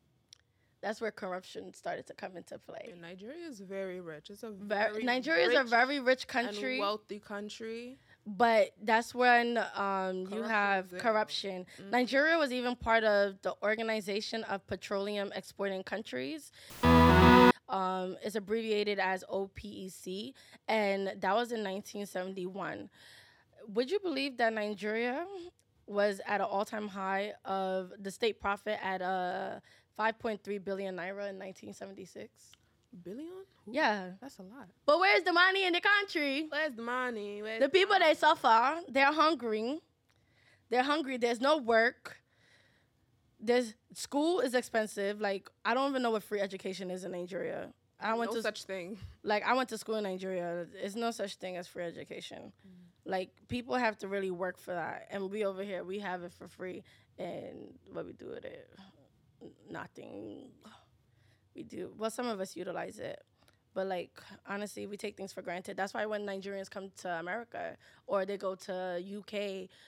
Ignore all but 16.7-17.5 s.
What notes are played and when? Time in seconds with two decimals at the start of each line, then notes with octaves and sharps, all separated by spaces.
16.83 E2 B3
17.09 F#3
17.22 B3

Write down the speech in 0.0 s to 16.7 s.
That's where corruption started to come into play. And Nigeria is very rich. It's a Very, Nigeria is a very rich and country, wealthy country. but that's when um, you have corruption. Nigeria was even part of the Organization of Petroleum Exporting Countries.